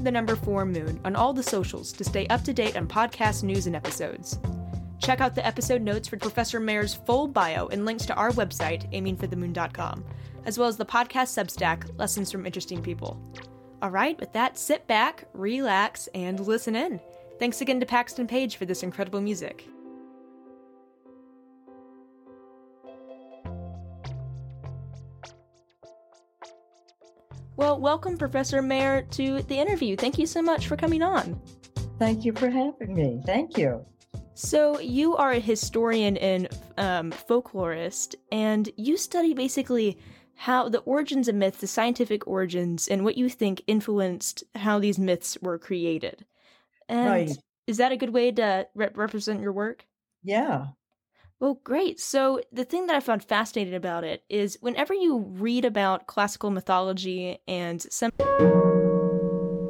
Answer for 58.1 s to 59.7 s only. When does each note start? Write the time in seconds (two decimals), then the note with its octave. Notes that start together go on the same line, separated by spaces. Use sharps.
58.20 C#5
58.39 F3 F#3 D#4 A#4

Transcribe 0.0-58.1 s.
the Number 4 Moon on all the socials to stay up to date on podcast news and episodes. Check out the episode notes for Professor Mayor's full bio and links to our website, aimingforthemoon.com, as well as the podcast Substack, Lessons from Interesting People. All right, with that, sit back, relax, and listen in. Thanks again to Paxton Page for this incredible music. Well, welcome, Professor Mayor, to the interview. Thank you so much for coming on. Thank you for having me. Thank you. So, you are a historian and um, folklorist, and you study basically how the origins of myths, the scientific origins, and what you think influenced how these myths were created. And right. is that a good way to re- represent your work? Yeah. Well, great. So, the thing that I found fascinating about it is whenever you read about classical mythology and some